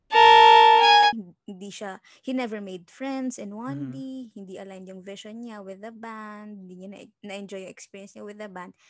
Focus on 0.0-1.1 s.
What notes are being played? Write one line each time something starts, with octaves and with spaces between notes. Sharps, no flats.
A#4 A5
G#5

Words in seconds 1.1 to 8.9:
Hindi siya, he never made friends in 1D. Mm-hmm. Hindi aligned yung vision niya with the band. Hindi niya na- na-enjoy yung experience niya with the band.